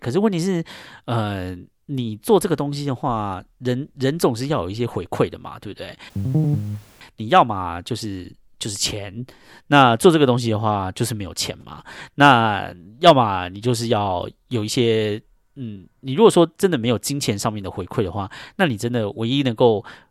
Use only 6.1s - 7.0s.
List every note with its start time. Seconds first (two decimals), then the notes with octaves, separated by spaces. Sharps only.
6.16 G2
6.25 C3
6.35 D#3
6.44 D3
6.53 G#2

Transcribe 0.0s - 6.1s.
可是问题是，呃，你做这个东西的话，人人总是要有一些回馈的嘛，对不对？